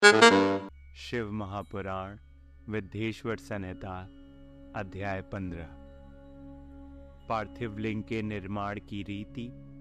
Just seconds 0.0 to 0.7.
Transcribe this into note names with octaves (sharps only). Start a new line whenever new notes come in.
G#3
A2
A#3
G2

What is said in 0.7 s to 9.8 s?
शिव महापुराण विद्येश्वर संहिता अध्याय पंद्रह। पार्थिव लिंग के निर्माण की रीति